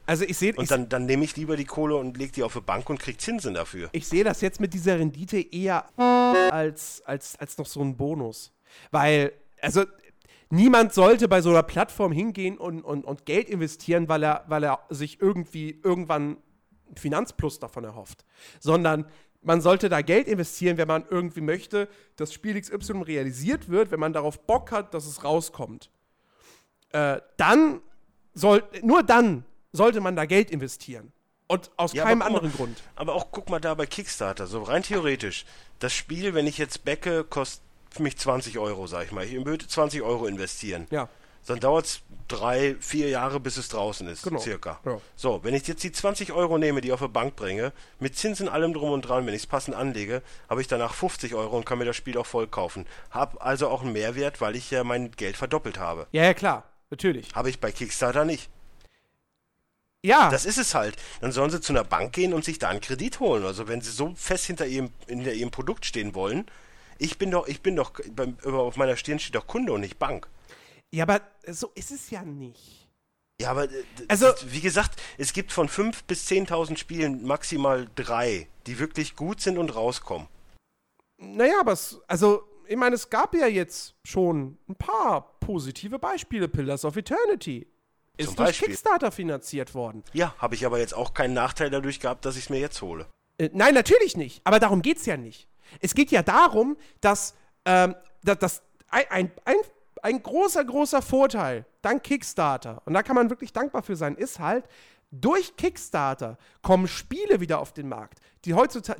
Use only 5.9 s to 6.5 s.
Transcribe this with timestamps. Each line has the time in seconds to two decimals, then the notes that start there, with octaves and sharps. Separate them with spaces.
5.99 B3
6.32 F#4 C#5